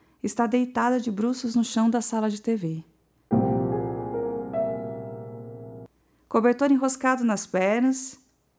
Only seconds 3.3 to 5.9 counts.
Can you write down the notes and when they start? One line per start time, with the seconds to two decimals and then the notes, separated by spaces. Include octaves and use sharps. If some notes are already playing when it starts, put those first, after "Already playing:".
3.31 C2 A#2 F3 G4
3.72 G#4
4.14 A#4
4.53 E5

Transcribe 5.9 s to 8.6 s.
cobertor enroscado nas pernas,